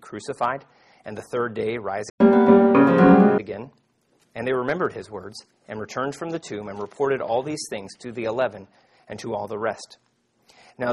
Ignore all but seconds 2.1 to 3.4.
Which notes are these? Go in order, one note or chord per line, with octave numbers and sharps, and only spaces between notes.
G3 A#3
B3
G3 A#3
C#3
F3
C#3 F#3
G3
G#3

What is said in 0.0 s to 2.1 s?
crucified, and the third day rise